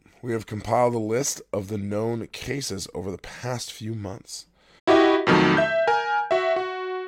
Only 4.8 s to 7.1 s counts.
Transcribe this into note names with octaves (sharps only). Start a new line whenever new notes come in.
E4 F#4 G4 D#5
F2 B2 D#3 F#3 A3
E5 G6
A#4 G#5
F#4 E5
F#4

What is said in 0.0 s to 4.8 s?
we have compiled a list of the known cases over the past few months.